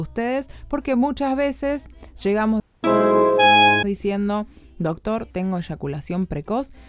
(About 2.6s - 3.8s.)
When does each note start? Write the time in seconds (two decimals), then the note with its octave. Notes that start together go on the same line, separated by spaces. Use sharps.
2.84 B1 G#3 E4 C5
3.39 G#2 G#5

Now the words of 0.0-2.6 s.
ustedes, porque muchas veces llegamos